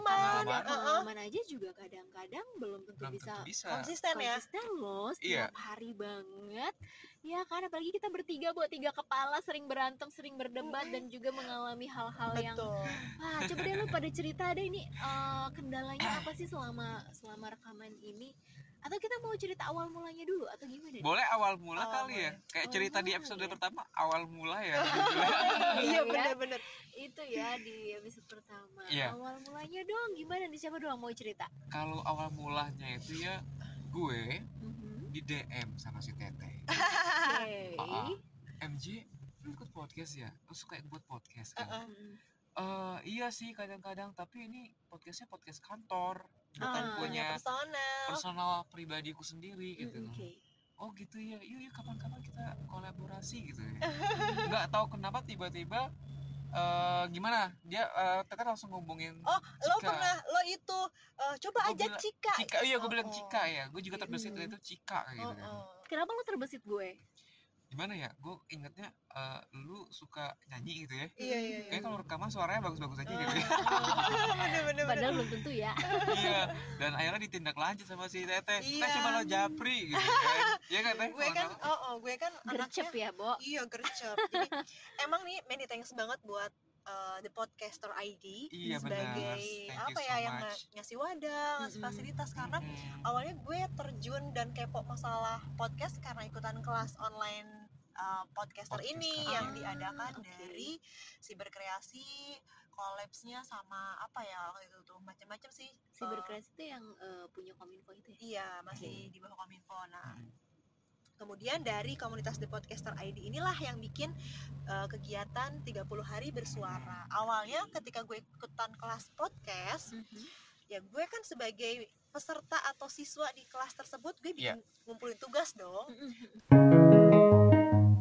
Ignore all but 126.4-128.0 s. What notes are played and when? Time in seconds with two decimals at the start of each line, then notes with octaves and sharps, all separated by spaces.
126.52 C#3 D#5
126.72 E3
126.92 G#3
127.12 G#3
127.32 G#2
127.52 D#4
127.72 G#2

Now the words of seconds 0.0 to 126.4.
rekaman dan Pengalaman. pengalaman aja juga kadang-kadang belum tentu Belum bisa tentu bisa. Konsisten ya. konsisten loh Iya. setiap hari banget ya kan apalagi kita bertiga buat tiga kepala sering berantem sering berdebat dan juga mengalami hal-hal yang Betul. wah coba deh lu pada cerita deh ini eh, kendalanya apa sih selama selama rekaman ini atau kita mau cerita awal mulanya dulu atau gimana nih? Boleh awal mula Awal kali ya. Kayak Awal cerita di mula episode ya. pertama awal mula ya. Iya Ya. benar-benar. itu ya di episode pertama Iya. awal mulanya dong gimana nih siapa doang mau cerita Kalau awal mulanya itu ya gue Mhm. di DM sama si Tete. Oke. Ah. MJ, lu ikut podcast ya? Lu suka buat podcast kan? Uh-uh. Eh, iya sih kadang-kadang, tapi ini podcastnya podcast kantor, bukan Ah. punya personal. personal pribadiku sendiri gitu. Mm, Oke. Oh gitu ya, yuk yuk kapan-kapan kita kolaborasi gitu ya. Nggak tahu kenapa tiba-tiba eh gimana dia eh, Tete langsung ngomongin Oh, lo Cika. pernah lo itu eh, coba Gua aja bilang- Cika. Cika, iya gue bilang Oh, oh. Cika ya, gue juga terbesit Mm. itu Cika Oh, gitu kan. oh. Kenapa lu terbesit gue? Gimana ya, gue ingetnya eh, lu suka nyanyi gitu ya. Iya iya. iya. Kayaknya kalau rekaman suaranya bagus-bagus aja gitu ya. bener bener Padahal bener. belum tentu ya. iya dan akhirnya ditindak lanjut sama si Tete Iya. Cuma lo japri gitu kan iya kan Teh Gue kan, oh, oh, gue kan Gercep anaknya. ya, Bo. Iya gercep. Jadi emang nih many thanks banget buat uh, the podcaster ID Iya, benar. sebagai you apa ya so yang much. nga- ngasih wadah, ngasih Mm-mm. fasilitas karena Hmm. awalnya gue terjun dan kepo masalah podcast karena ikutan kelas online uh, podcaster Podcast. ini Ah, yang diadakan oke. dari si berkreasi collabsnya sama apa ya waktu itu tuh macam-macam sih Si Uh, itu yang eh, punya kominfo itu ya. iya masih di bawah kominfo nah Hmm. Kemudian dari komunitas The Podcaster ID inilah yang bikin uh, kegiatan 30 hari bersuara. Awalnya ketika gue ikutan kelas podcast, Mhm. ya gue kan sebagai peserta atau siswa di kelas tersebut gue bikin ngumpulin tugas dong. Mhm.